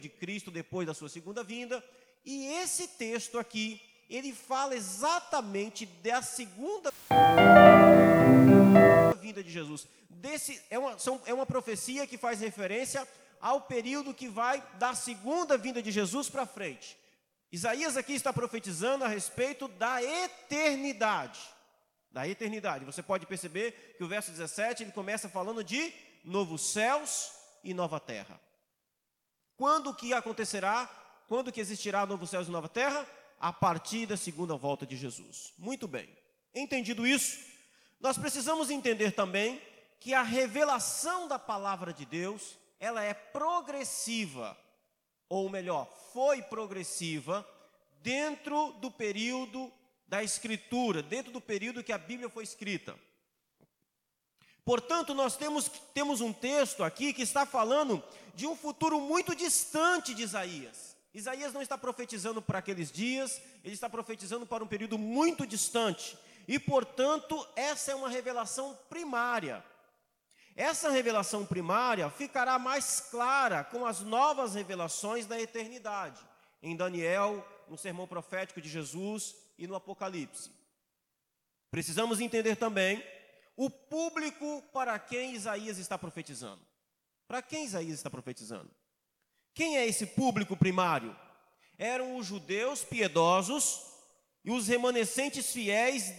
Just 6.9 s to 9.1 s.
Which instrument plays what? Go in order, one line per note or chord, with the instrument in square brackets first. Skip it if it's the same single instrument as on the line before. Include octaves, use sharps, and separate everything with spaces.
[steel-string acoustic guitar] E3 [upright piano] G5
[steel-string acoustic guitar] G3 [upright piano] F5
[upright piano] D5
[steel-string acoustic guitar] E2 [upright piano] E5
[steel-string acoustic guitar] E3
C3
G3
[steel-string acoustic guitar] E3 [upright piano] E5